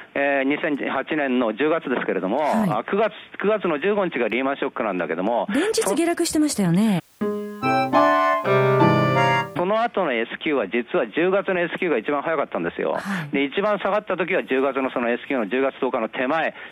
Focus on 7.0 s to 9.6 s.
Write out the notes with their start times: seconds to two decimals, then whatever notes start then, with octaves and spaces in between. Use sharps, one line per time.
7.21 G#3
7.63 A2 C3 G5 E6
7.93 D4 D5 E5 F#5 G#5 C6 D6
8.44 C3 G3 G#3
8.80 G#2 E3 D5 A5
9.16 C#5 F5 A#5